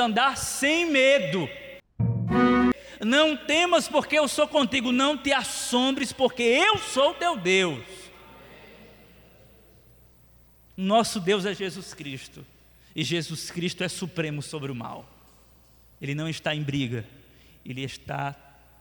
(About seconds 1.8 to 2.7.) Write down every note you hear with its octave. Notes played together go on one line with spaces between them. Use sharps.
A#2 E3 F#3
D2 G3 A#3 B3 F#4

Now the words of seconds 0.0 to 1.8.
andar sem medo